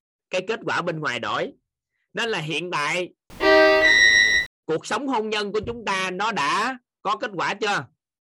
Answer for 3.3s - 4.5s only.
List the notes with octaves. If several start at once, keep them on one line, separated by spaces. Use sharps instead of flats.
D#4 G4
A#6 B6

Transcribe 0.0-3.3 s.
cái kết quả bên ngoài đổi. Nên là hiện tại,